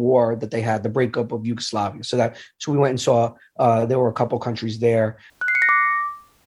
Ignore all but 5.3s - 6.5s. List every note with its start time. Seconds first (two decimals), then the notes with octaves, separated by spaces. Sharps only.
5.41 F#6
5.48 C7
5.55 C#7
5.62 A#6
5.69 D6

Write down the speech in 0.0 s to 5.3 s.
war that they had, the breakup of Yugoslavia. So that so we went and saw. Uh, there were a couple countries there.